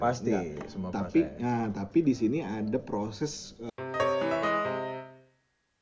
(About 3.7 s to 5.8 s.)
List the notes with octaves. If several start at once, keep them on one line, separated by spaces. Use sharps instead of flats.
C3
D#5
C3 C#5
E3
E5
G#3 D#5
C3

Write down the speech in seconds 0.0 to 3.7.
Pasti, Nggak. semua tapi proses. nah tapi di sini ada proses